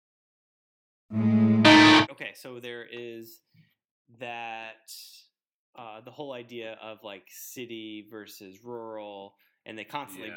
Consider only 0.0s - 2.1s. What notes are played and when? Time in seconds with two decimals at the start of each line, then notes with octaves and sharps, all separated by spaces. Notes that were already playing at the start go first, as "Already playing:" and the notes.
1.15 A2 G#3
1.65 A#2 A3 D#4